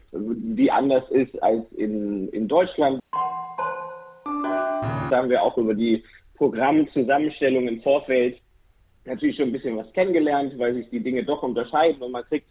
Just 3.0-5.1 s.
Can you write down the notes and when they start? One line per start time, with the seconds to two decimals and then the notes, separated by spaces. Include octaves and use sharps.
3.13 F#5 C6
3.58 C5 A5 C6
4.26 D4 D6
4.44 F#4 E5 G5 D6 F#6
4.82 D#2 A#2 C#3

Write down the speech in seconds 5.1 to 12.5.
Da haben wir auch über die Programmzusammenstellung im Vorfeld natürlich schon ein bisschen was kennengelernt, weil sich die Dinge doch unterscheiden und man kriegt